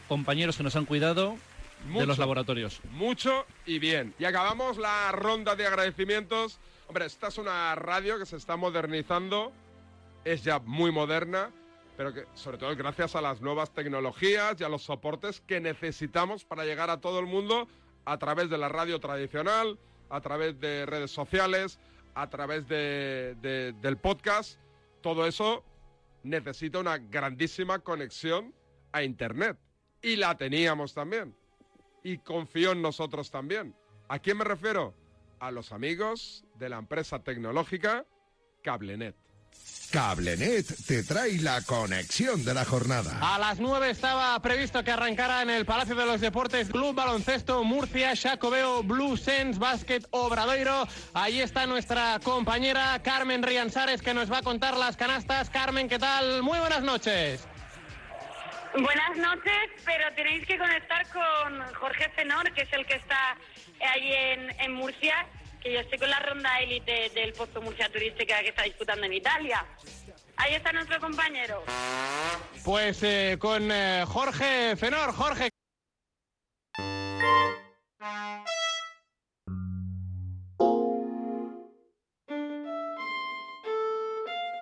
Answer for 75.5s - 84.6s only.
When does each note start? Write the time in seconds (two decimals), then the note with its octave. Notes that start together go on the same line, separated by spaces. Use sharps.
76.75 G2 A5
77.20 A#4 D5 C6 A#6
78.01 G#3
78.45 E5
79.47 F#2
80.60 A#3 C4 F4 F#4 G#4 A#4
82.28 D4
82.64 E5
82.98 C6
83.63 A4
84.27 F5